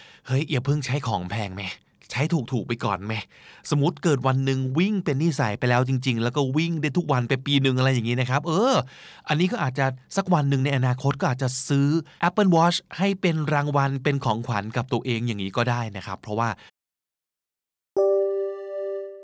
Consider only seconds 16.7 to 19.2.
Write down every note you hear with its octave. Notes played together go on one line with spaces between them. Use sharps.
G4 D5